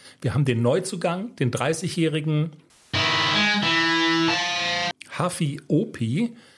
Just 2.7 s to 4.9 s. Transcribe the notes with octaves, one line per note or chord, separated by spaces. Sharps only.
D#3 E4
G#3
E3
F5 A5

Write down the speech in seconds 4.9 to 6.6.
Hafi Opi